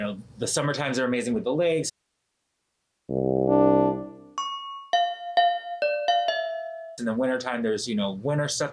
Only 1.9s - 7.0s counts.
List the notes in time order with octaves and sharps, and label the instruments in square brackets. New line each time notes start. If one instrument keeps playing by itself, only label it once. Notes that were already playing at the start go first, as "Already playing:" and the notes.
[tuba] C2
[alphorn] D4
[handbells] C#6
F5
F5
D5
F5
E5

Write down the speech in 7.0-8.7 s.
and the winter time there's you know winter stuff